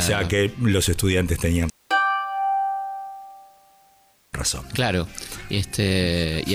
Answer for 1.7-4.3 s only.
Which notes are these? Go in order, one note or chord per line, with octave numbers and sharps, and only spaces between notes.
D5 G5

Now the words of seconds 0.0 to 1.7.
sea que los estudiantes tenían